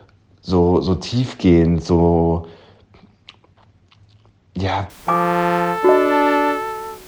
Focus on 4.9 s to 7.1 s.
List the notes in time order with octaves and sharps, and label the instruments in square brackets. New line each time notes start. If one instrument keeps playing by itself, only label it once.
[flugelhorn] F3 [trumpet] A4 [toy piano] G#5 D6 D#6
[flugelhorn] D4 [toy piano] F#4 D#5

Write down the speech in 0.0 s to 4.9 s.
so, so tiefgehend, so, ja,